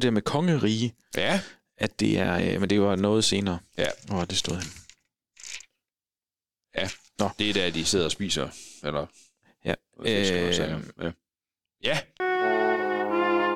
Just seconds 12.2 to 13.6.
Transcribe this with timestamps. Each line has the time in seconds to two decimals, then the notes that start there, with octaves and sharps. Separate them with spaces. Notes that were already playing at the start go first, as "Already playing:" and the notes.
Already playing: F#4
12.41 A2
12.77 G#2
13.11 F4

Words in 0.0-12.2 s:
i det her med kongerige, Ja, at det er, øh, men det var noget senere. ja, Åh, det stod han. ja. Nå. Det er der, de sidder og spiser, eller Ja. Øh, ja. ja,